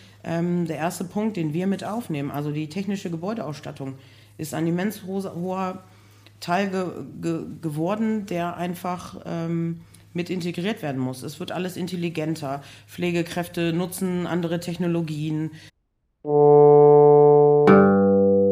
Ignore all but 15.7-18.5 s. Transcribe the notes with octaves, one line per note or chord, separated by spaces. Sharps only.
D3
G2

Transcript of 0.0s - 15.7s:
ähm, der erste Punkt, den wir mit aufnehmen. Also die technische Gebäudeausstattung ist ein immens ho- hoher Teil ge ge geworden, der einfach ähm, mit integriert werden muss. Es wird alles intelligenter. Pflegekräfte nutzen andere Technologien,